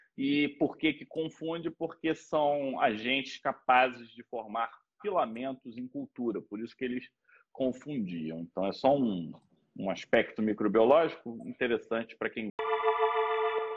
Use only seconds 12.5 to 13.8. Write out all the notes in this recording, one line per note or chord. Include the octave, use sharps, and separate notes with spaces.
A4 F5 A5 B5 D6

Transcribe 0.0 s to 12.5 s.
E por que, que confunde? Porque são agentes capazes de formar filamentos em cultura, por isso que eles confundiam. Então é só um, um aspecto microbiológico interessante para quem